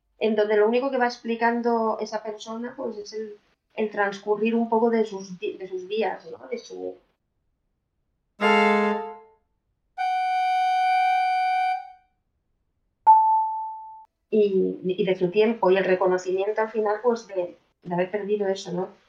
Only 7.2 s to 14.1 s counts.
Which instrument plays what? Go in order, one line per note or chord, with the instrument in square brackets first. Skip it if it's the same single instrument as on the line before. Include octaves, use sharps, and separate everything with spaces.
[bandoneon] G#3 [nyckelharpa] A4 F5
[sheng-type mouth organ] F#5 G5
[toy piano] A5